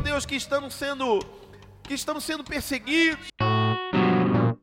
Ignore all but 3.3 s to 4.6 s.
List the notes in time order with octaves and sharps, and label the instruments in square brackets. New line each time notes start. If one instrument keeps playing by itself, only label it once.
[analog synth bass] A2 [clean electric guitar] F#4
[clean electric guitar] G2 B2 F3 [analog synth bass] F#3
[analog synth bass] A#2